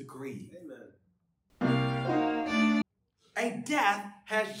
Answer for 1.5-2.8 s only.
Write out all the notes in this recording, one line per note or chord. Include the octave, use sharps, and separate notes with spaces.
C2 C3 G3 A#3 F5
A#3 D#4 F#4 C5
D2 D4 D5